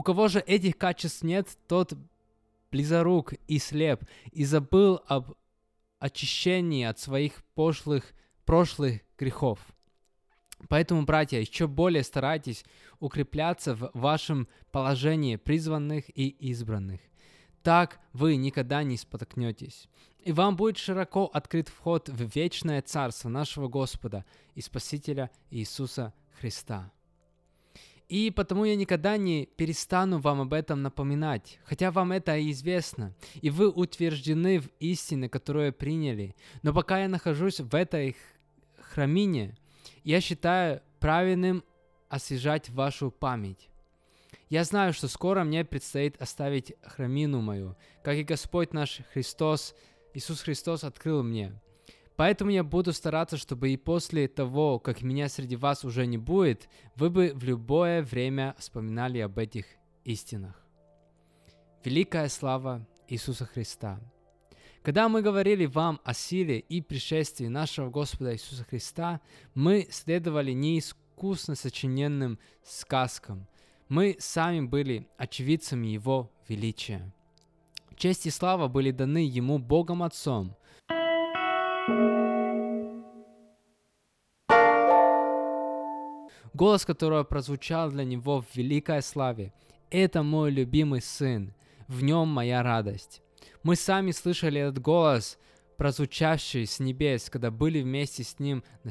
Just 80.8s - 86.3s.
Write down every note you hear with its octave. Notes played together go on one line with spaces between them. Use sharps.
E4
F#4 E5
A#3 G#4 D#5
D4 A#4 F5 C#6
C5 E5 A5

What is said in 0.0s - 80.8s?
кого же этих качеств нет, тот близорук и слеп, и забыл об очищении от своих пошлых прошлых грехов. Поэтому, братья, еще более старайтесь укрепляться в вашем положении призванных и избранных. Так вы никогда не споткнетесь. И вам будет широко открыт вход в вечное Царство нашего Господа и Спасителя Иисуса Христа. И потому я никогда не перестану вам об этом напоминать, хотя вам это и известно, и вы утверждены в истине, которую приняли. Но пока я нахожусь в этой храмине, я считаю правильным освежать вашу память. Я знаю, что скоро мне предстоит оставить храмину мою, как и Господь наш Христос, Иисус Христос открыл мне– Поэтому я буду стараться, чтобы и после того, как меня среди вас уже не будет, вы бы в любое время вспоминали об этих истинах. Великая слава Иисуса Христа. Когда мы говорили вам о силе и пришествии нашего Господа Иисуса Христа, мы следовали не искусно сочиненным сказкам. Мы сами были очевидцами Его величия. Честь и слава были даны Ему Богом Отцом,